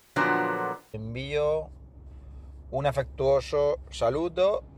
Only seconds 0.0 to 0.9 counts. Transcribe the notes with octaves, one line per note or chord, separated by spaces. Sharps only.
A#2 D3 F3 F#3 B3 D4